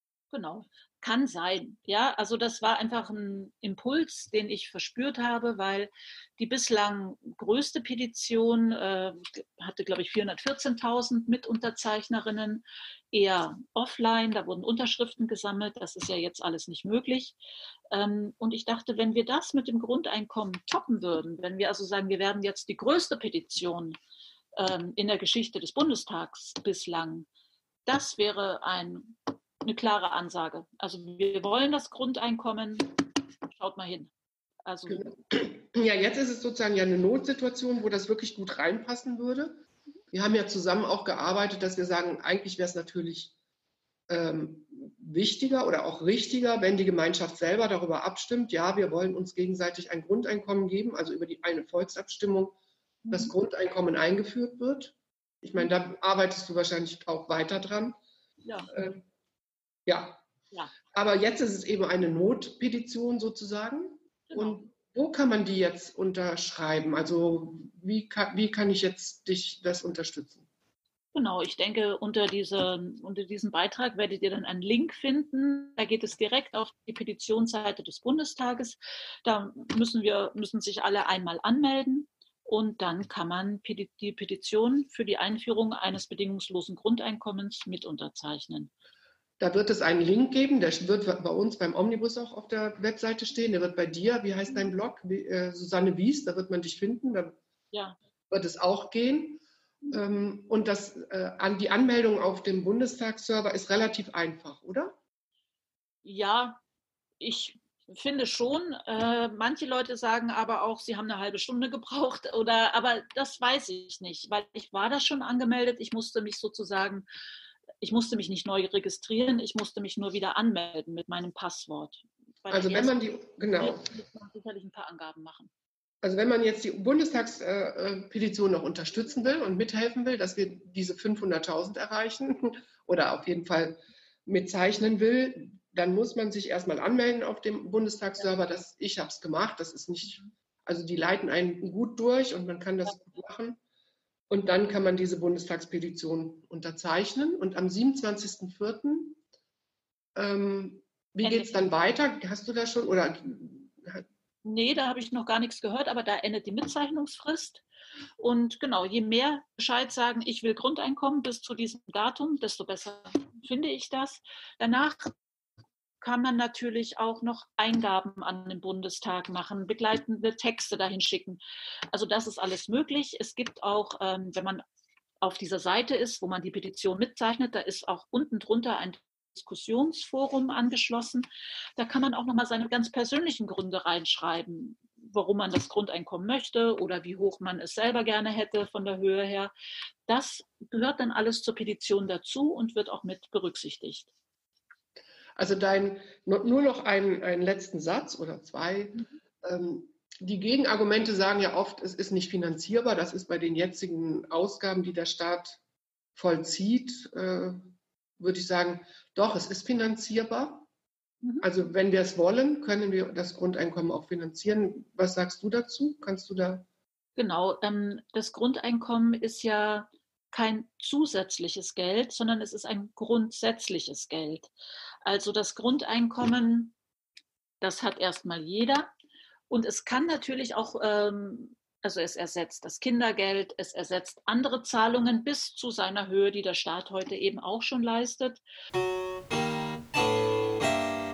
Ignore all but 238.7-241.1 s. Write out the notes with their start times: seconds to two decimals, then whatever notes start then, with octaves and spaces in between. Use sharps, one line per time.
238.74 F#3
239.31 D#3 G3 A#3
239.94 A2 B3 D4 A5
240.60 G2 A#3 G4 E5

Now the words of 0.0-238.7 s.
Genau, kann sein. Ja, also das war einfach ein Impuls, den ich verspürt habe, weil die bislang größte Petition äh, hatte, glaube ich, 414.000 Mitunterzeichnerinnen, eher offline. Da wurden Unterschriften gesammelt. Das ist ja jetzt alles nicht möglich. Ähm, und ich dachte, wenn wir das mit dem Grundeinkommen toppen würden, wenn wir also sagen, wir werden jetzt die größte Petition ähm, in der Geschichte des Bundestags bislang, das wäre ein eine klare Ansage. Also wir wollen das Grundeinkommen, schaut mal hin. Also genau. ja, jetzt ist es sozusagen ja eine Notsituation, wo das wirklich gut reinpassen würde. Wir haben ja zusammen auch gearbeitet, dass wir sagen, eigentlich wäre es natürlich ähm, wichtiger oder auch richtiger, wenn die Gemeinschaft selber darüber abstimmt, ja, wir wollen uns gegenseitig ein Grundeinkommen geben, also über die eine Volksabstimmung das mhm. Grundeinkommen eingeführt wird. Ich meine, da arbeitest du wahrscheinlich auch weiter dran. Ja. Ähm, ja. ja. Aber jetzt ist es eben eine Notpetition sozusagen. Genau. Und wo kann man die jetzt unterschreiben? Also wie kann, wie kann ich jetzt dich das unterstützen? Genau, ich denke, unter, diese, unter diesem Beitrag werdet ihr dann einen Link finden. Da geht es direkt auf die Petitionsseite des Bundestages. Da müssen wir, müssen sich alle einmal anmelden. Und dann kann man die Petition für die Einführung eines bedingungslosen Grundeinkommens mit unterzeichnen. Da wird es einen Link geben, der wird bei uns beim Omnibus auch auf der Webseite stehen. Der wird bei dir, wie heißt dein Blog? Äh, Susanne Wies, da wird man dich finden. Da ja. wird es auch gehen. Ähm, und das, äh, an die Anmeldung auf dem Bundestagsserver ist relativ einfach, oder? Ja, ich finde schon. Äh, manche Leute sagen aber auch, sie haben eine halbe Stunde gebraucht oder, aber das weiß ich nicht, weil ich war da schon angemeldet. Ich musste mich sozusagen ich musste mich nicht neu registrieren, ich musste mich nur wieder anmelden mit meinem Passwort. Bei also wenn man die, genau. Man sicherlich ein paar Angaben machen. Also wenn man jetzt die Bundestagspetition noch unterstützen will und mithelfen will, dass wir diese 500.000 erreichen oder auf jeden Fall mitzeichnen will, dann muss man sich erstmal anmelden auf dem Bundestagsserver. Das, ich habe es gemacht. Das ist nicht, also die leiten einen gut durch und man kann das gut machen. Und dann kann man diese Bundestagspetition unterzeichnen. Und am 27.04. Ähm, wie geht es dann weiter? Hast du da schon oder? Nee, da habe ich noch gar nichts gehört, aber da endet die Mitzeichnungsfrist. Und genau, je mehr Bescheid sagen, ich will Grundeinkommen bis zu diesem Datum, desto besser finde ich das. Danach kann man natürlich auch noch Eingaben an den Bundestag machen, begleitende Texte dahin schicken. Also das ist alles möglich. Es gibt auch, ähm, wenn man auf dieser Seite ist, wo man die Petition mitzeichnet, da ist auch unten drunter ein Diskussionsforum angeschlossen. Da kann man auch nochmal seine ganz persönlichen Gründe reinschreiben, warum man das Grundeinkommen möchte oder wie hoch man es selber gerne hätte von der Höhe her. Das gehört dann alles zur Petition dazu und wird auch mit berücksichtigt. Also dein, nur noch einen, einen letzten Satz oder zwei. Mhm. Ähm, die Gegenargumente sagen ja oft, es ist nicht finanzierbar. Das ist bei den jetzigen Ausgaben, die der Staat vollzieht, äh, würde ich sagen, doch, es ist finanzierbar. Mhm. Also wenn wir es wollen, können wir das Grundeinkommen auch finanzieren. Was sagst du dazu? Kannst du da? Genau, ähm, das Grundeinkommen ist ja kein zusätzliches Geld, sondern es ist ein grundsätzliches Geld. Also das Grundeinkommen, das hat erstmal jeder. Und es kann natürlich auch, ähm, also es ersetzt das Kindergeld, es ersetzt andere Zahlungen bis zu seiner Höhe, die der Staat heute eben auch schon leistet.